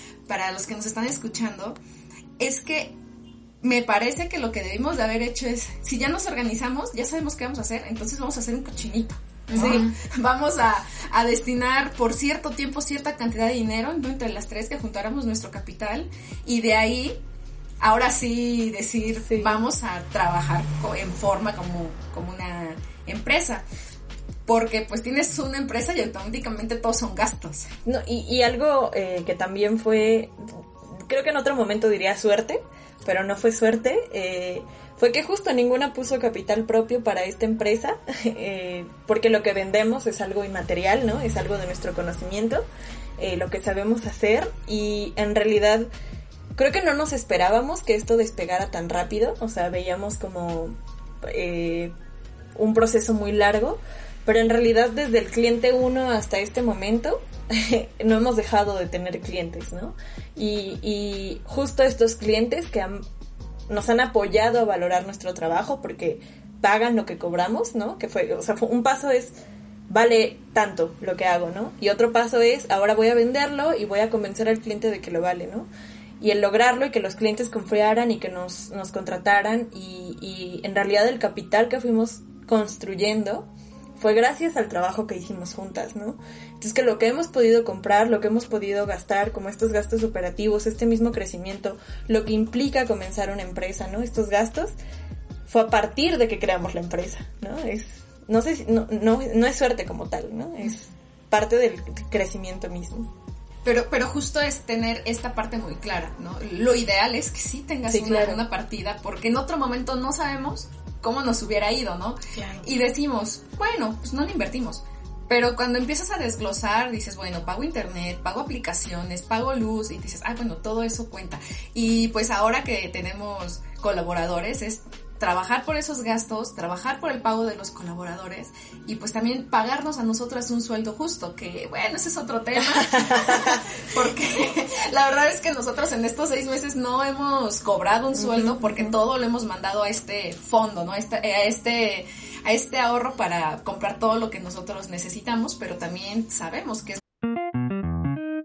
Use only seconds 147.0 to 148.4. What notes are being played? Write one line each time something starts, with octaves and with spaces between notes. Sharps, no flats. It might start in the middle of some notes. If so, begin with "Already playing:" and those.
A#3
F4
B2
G3
E2
C#3
D#4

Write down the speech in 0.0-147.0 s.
para los que nos están escuchando, es que me parece que lo que debimos de haber hecho es, si ya nos organizamos, ya sabemos qué vamos a hacer, entonces vamos a hacer un cochinito. Sí, vamos a, a, destinar por cierto tiempo cierta cantidad de dinero entre las tres que juntáramos nuestro capital y de ahí ahora sí decir sí. vamos a trabajar en forma como, como una empresa porque pues tienes una empresa y automáticamente todos son gastos. No, y, y algo eh, que también fue, creo que en otro momento diría suerte, pero no fue suerte, eh, fue que justo ninguna puso capital propio para esta empresa, eh, porque lo que vendemos es algo inmaterial, ¿no? Es algo de nuestro conocimiento, lo que sabemos hacer y en realidad creo que no nos esperábamos que esto despegara tan rápido, o sea, veíamos como eh, un proceso muy largo, pero en realidad desde el cliente 1 hasta este momento no hemos dejado de tener clientes, ¿no? Y, y justo estos clientes que han, nos han apoyado a valorar nuestro trabajo porque pagan lo que cobramos, ¿no? Que fue, o sea, fue, un paso es vale tanto lo que hago, ¿no? Y otro paso es ahora voy a venderlo y voy a convencer al cliente de que lo vale, ¿no? Y el lograrlo y que los clientes confiaran y que nos, nos contrataran y, y, en realidad el capital que fuimos construyendo fue gracias al trabajo que hicimos juntas, ¿no? Entonces que lo que hemos podido comprar, lo que hemos podido gastar, como estos gastos operativos, este mismo crecimiento, lo que implica comenzar una empresa, ¿no? Estos gastos, fue a partir de que creamos la empresa, ¿no? Es, no sé no, no, no es suerte como tal, ¿no? Es parte del crecimiento mismo. Pero, pero justo es tener esta parte muy clara, ¿no? Lo ideal es que sí tengas sí, una, claro. una, partida, porque en otro momento no sabemos cómo nos hubiera ido, ¿no? Claro. Y decimos, bueno, pues no lo invertimos. Pero cuando empiezas a desglosar, dices, bueno, pago internet, pago aplicaciones, pago luz, y dices, ah, bueno, todo eso cuenta. Y pues ahora que tenemos colaboradores, es trabajar por esos gastos, trabajar por el pago de los colaboradores y pues también pagarnos a nosotras un sueldo justo, que bueno, ese es otro tema, porque la verdad es que nosotros en estos seis meses no hemos cobrado un sueldo porque todo lo hemos mandado a este fondo, ¿no? A este, a este, a este ahorro para comprar todo lo que nosotros necesitamos, pero también sabemos que es